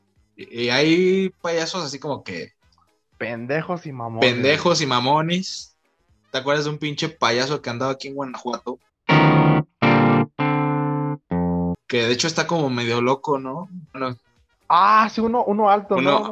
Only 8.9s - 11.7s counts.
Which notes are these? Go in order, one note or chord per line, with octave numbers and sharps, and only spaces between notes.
D2 D#3 F3 B3 C#4 A#4
A#2 D3 G3 A#3 C4
D3 C4
F2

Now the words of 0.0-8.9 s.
Y, y hay payasos así como que Pendejos y mamones. pendejos y mamones. ¿Te acuerdas de un pinche payaso que andaba aquí en Guanajuato?